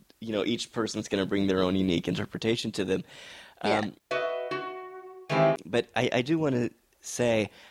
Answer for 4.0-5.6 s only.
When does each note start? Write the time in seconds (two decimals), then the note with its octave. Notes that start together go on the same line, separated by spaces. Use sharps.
4.11 F#4 B4 D#5 E5
4.51 F#4
5.29 D#3 E3 G#3 C4 E4 G4